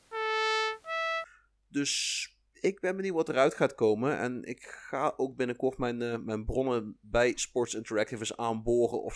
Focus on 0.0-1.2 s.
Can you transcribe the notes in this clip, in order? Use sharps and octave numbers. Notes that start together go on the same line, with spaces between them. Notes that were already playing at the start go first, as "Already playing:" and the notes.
A4
E5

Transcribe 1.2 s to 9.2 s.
Dus ik ben benieuwd wat eruit gaat komen. En ik ga ook binnenkort mijn, uh, mijn bronnen bij Sports Interactive eens aanboren of